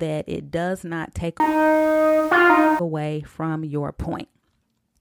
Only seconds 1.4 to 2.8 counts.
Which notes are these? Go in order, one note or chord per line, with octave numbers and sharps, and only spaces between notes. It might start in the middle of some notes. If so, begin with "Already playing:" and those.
Already playing: D#4
F4
D#4